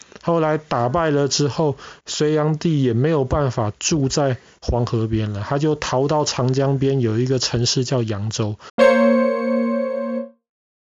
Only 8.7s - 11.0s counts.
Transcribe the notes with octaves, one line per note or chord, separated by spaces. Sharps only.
A#3 C5 C#5 C#7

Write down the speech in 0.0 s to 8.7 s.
后来打败了之后，隋炀帝也没有办法住在黄河边了，他就逃到长江边，有一个城市叫扬州，